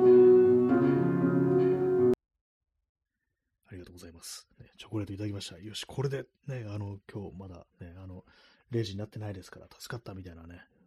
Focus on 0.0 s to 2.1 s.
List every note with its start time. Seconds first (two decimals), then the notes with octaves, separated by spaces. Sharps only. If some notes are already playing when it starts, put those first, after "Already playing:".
Already playing: B2 F#4
0.18 F#3
0.45 B2
0.69 C#3 F4
0.96 F3
1.21 C#3
1.47 F#3
1.72 F#3
1.98 B2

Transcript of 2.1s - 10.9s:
ありがとうございます。ね、チョコレートいただきました。よし、これでね、あの、今日まだね、あの、0時になってないですから、助かったみたいなね、